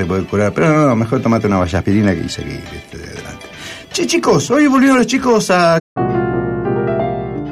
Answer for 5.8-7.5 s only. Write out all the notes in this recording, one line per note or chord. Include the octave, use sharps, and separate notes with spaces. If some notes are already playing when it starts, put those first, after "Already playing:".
C2 A#2 F3 G#3 F#4
F4
C2 A#2 F3 G#3
C2 A#2 F3 G#3 G4
A#4
E5
C2 A#2 F3 G#3 F5
D3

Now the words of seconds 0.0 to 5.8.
puede curar. Pero no, no, mejor tomate una vallaspirina que seguir, ¿viste? De adelante. Che, chicos, hoy volvieron los chicos a